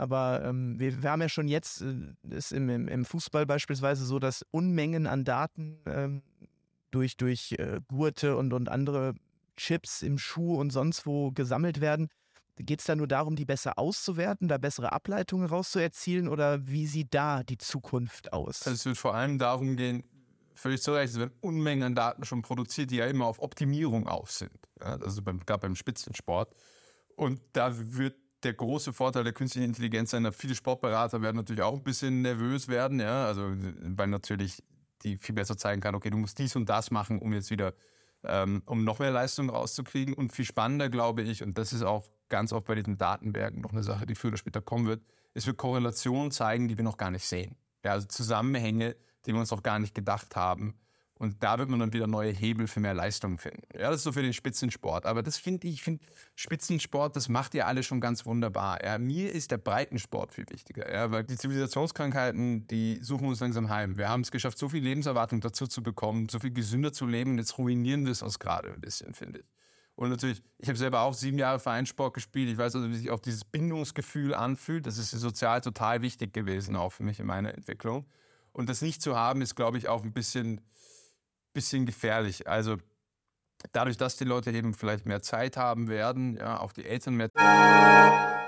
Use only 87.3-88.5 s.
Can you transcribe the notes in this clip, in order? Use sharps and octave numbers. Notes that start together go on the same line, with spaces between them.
G#2 D3 A#4 G#5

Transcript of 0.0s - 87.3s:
Aber ähm, wir, wir haben ja schon jetzt, äh, ist im, im, im Fußball beispielsweise so, dass Unmengen an Daten ähm, durch, durch äh, Gurte und, und andere Chips im Schuh und sonst wo gesammelt werden. Geht es da nur darum, die besser auszuwerten, da bessere Ableitungen rauszuerzielen oder wie sieht da die Zukunft aus? Also es wird vor allem darum gehen, völlig zu Recht, es werden Unmengen an Daten schon produziert, die ja immer auf Optimierung aus sind. Ja, also beim, gerade beim Spitzensport. Und da wird der große Vorteil der künstlichen Intelligenz sein, dass viele Sportberater werden natürlich auch ein bisschen nervös werden, ja, also weil natürlich die viel besser zeigen kann, okay, du musst dies und das machen, um jetzt wieder, ähm, um noch mehr Leistung rauszukriegen. Und viel spannender, glaube ich, und das ist auch ganz oft bei diesen Datenbergen noch eine Sache, die früher oder später kommen wird, es wird Korrelationen zeigen, die wir noch gar nicht sehen. Ja, also Zusammenhänge, die wir uns noch gar nicht gedacht haben. Und da wird man dann wieder neue Hebel für mehr Leistung finden. Ja, das ist so für den Spitzensport. Aber das finde ich, ich finde Spitzensport, das macht ihr alle schon ganz wunderbar. Ja, mir ist der Breitensport viel wichtiger. Ja, weil die Zivilisationskrankheiten, die suchen uns langsam heim. Wir haben es geschafft, so viel Lebenserwartung dazu zu bekommen, so viel gesünder zu leben. Jetzt ruinieren wir es uns gerade ein bisschen, finde ich. Und natürlich, ich habe selber auch sieben Jahre Vereinssport gespielt. Ich weiß also, wie sich auch dieses Bindungsgefühl anfühlt. Das ist sozial total wichtig gewesen, auch für mich in meiner Entwicklung. Und das nicht zu haben, ist, glaube ich, auch ein bisschen, bisschen gefährlich. Also dadurch, dass die Leute eben vielleicht mehr Zeit haben werden, ja, auch die Eltern mehr